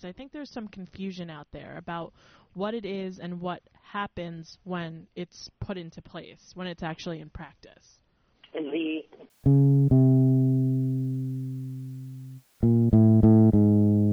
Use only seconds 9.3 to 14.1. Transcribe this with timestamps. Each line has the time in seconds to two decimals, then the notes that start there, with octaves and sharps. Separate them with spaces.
9.46 C#3
9.91 C3
12.63 A#2
12.93 A2
13.23 A2
13.53 G#2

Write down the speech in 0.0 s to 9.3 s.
I think there's some confusion out there about what it is and what happens when it's put into place when it's actually in practice. The